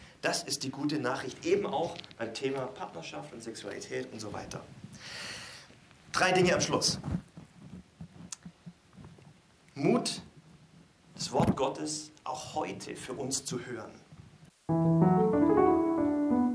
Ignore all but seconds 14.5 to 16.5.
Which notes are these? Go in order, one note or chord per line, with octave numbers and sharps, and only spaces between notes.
E3
E3
F#3
A3
D4
E4
G#4
F#4
E4
D4
B3